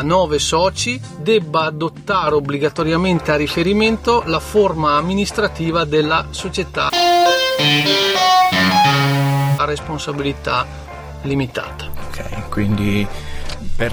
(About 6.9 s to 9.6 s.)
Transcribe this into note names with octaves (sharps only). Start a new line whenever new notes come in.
F4
C5
D3
G3
F#4
F#2
G#5
C#3